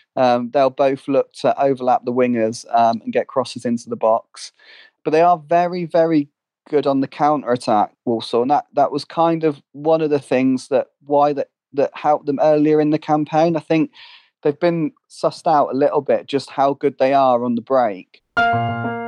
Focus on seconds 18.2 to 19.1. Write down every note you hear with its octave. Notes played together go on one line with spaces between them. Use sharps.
A#3 F5 F6
A#2
A#2
A#3